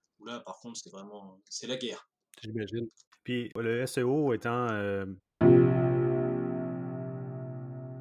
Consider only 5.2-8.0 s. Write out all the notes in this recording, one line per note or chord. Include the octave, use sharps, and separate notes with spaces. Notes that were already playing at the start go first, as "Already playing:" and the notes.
A#1 C3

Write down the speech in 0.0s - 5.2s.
Où là, par contre, c'est vraiment, c'est la guerre. J'imagine. Puis le SEO étant euh,